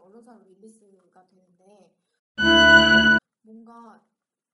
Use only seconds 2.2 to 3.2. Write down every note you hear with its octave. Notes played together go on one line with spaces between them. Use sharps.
D2 E4 F#6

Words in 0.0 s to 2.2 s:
언론사로 릴리스가 되는데